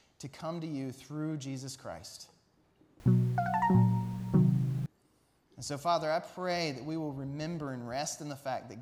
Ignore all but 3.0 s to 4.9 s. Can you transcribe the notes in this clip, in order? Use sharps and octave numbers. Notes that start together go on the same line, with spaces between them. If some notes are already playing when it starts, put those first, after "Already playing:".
B2 F#3
F5
F#5
A5
A#5
A#2 F#3
C3 D#3 F#3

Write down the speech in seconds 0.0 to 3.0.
to come to you through Jesus Christ.